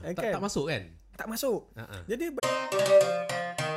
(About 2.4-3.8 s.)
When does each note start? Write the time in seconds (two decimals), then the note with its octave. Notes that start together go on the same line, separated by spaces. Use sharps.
2.43 C4 D#4
2.72 G3
2.79 G#3
2.86 G3
3.01 F3
3.29 F3
3.58 D#3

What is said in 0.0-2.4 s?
Eh, Tak, tak masuk kan? tak masuk Uh-uh. jadi